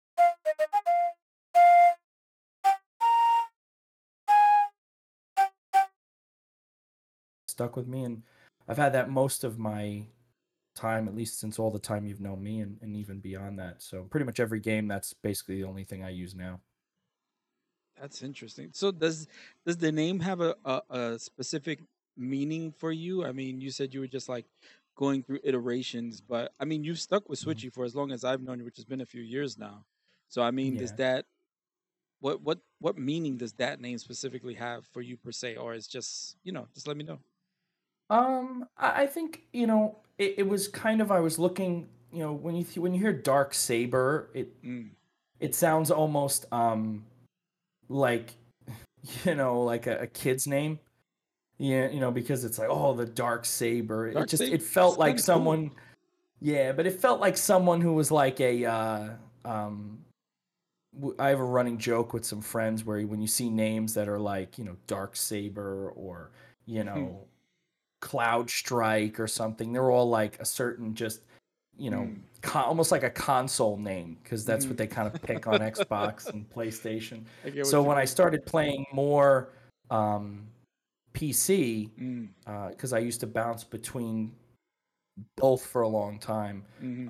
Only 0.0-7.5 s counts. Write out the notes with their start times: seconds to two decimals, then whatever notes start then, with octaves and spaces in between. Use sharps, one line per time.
0.18 F5
0.46 D#5
0.59 D#5
0.73 G#5
0.86 F5
1.55 F5
2.65 G5
3.01 A#5
4.28 G#5
5.37 G5
5.74 G5